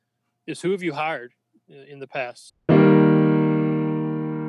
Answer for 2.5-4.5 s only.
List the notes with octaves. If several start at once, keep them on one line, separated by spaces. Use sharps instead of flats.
D#3 G3 A#3